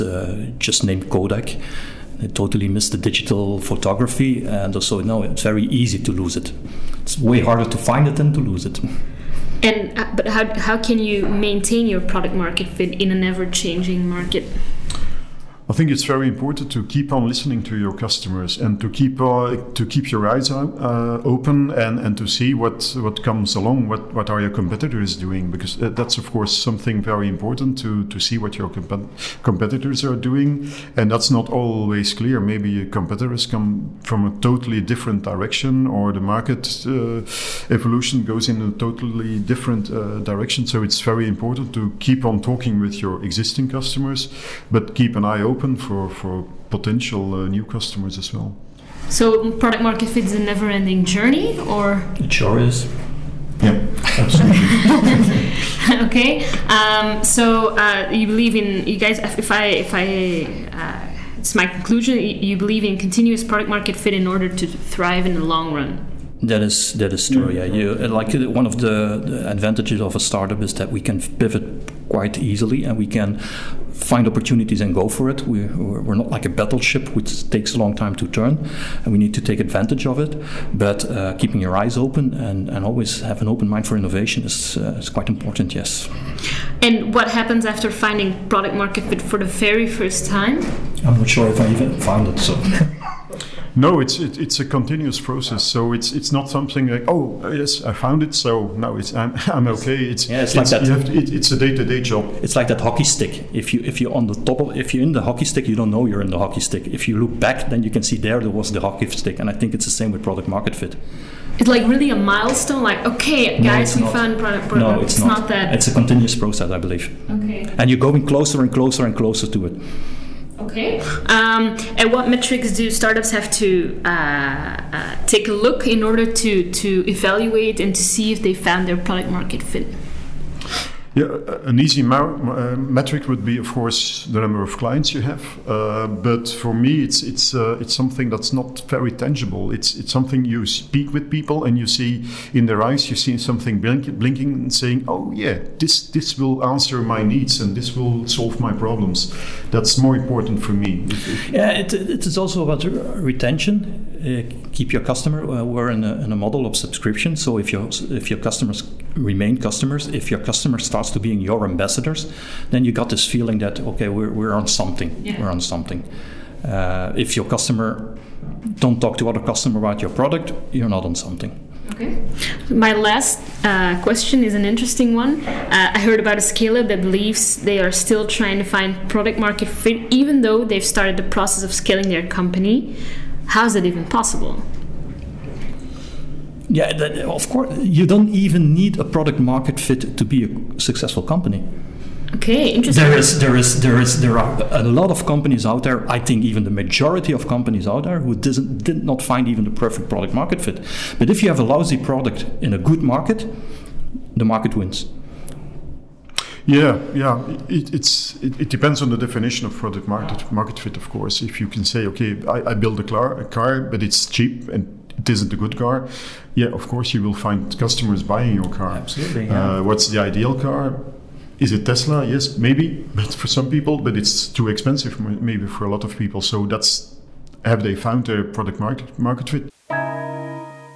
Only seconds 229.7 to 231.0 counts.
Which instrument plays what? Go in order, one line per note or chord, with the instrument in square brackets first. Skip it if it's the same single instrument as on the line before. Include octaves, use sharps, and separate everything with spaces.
[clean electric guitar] C#3 [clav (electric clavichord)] D#4 G#5 [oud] E4 [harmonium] A#4 D#5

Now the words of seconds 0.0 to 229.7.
Uh, just named Kodak. They totally missed the digital photography, and so now it's very easy to lose it. It's way harder to find it than to lose it. And uh, but how how can you maintain your product market fit in an ever changing market? I think it's very important to keep on listening to your customers and to keep uh, to keep your eyes uh, open and, and to see what, what comes along. What what are your competitors doing? Because that's of course something very important to, to see what your comp- competitors are doing, and that's not always clear. Maybe your competitors come from a totally different direction, or the market uh, evolution goes in a totally different uh, direction. So it's very important to keep on talking with your existing customers, but keep an eye open open for, for potential uh, new customers as well. So product market fit is a never-ending journey, or it sure is. Yeah, absolutely. okay. Um, so uh, you believe in you guys? If I if I uh, it's my conclusion. You believe in continuous product market fit in order to thrive in the long run. That is that is true. Yeah, you like one of the, the advantages of a startup is that we can pivot quite easily and we can find opportunities and go for it. We, we're not like a battleship, which takes a long time to turn, and we need to take advantage of it. But uh, keeping your eyes open and, and always have an open mind for innovation is, uh, is quite important, yes. And what happens after finding product market fit for the very first time? I'm not sure if I even found it, so. No, it's it, it's a continuous process. So it's it's not something like oh yes I found it so now it's I'm, I'm okay. It's yeah, it's, it's like that. To, it, it's a day to day job. It's like that hockey stick. If you if you're on the top of if you're in the hockey stick, you don't know you're in the hockey stick. If you look back, then you can see there there was the hockey stick. And I think it's the same with product market fit. It's like really a milestone. Like okay, guys, no, we not. found product. product. No, it's, it's not. not that. It's a continuous process, I believe. Okay. And you're going closer and closer and closer to it. Okay. Um, and what metrics do startups have to uh, uh, take a look in order to, to evaluate and to see if they found their product market fit? Yeah, an easy uh, metric would be, of course, the number of clients you have. Uh, but for me, it's it's uh, it's something that's not very tangible. It's it's something you speak with people and you see in their eyes, you see something blink, blinking and saying, "Oh yeah, this this will answer my needs and this will solve my problems." That's more important for me. Yeah, it, it is also about retention. Uh, keep your customer. Uh, we're in a, in a model of subscription, so if your if your customers remain customers, if your customer starts to being your ambassadors, then you got this feeling that okay, we're, we're on something. Yeah. We're on something. Uh, if your customer don't talk to other customer about your product, you're not on something. Okay. My last uh, question is an interesting one. Uh, I heard about a scale up that believes they are still trying to find product market fit, even though they've started the process of scaling their company. How is that even possible? Yeah, that, of course, you don't even need a product market fit to be a successful company. Okay, interesting. There is, there is, there is, there are a lot of companies out there. I think even the majority of companies out there who doesn't did not find even the perfect product market fit. But if you have a lousy product in a good market, the market wins. Yeah, yeah. It, it's it, it, depends on the definition of product market market fit, of course. If you can say, okay, I, I build a car, a car, but it's cheap and it isn't a good car, yeah, of course you will find customers buying your car. Absolutely. Yeah. Uh, what's the ideal car? Is it Tesla? Yes, maybe, but for some people, but it's too expensive, maybe for a lot of people. So that's have they found their product market market fit?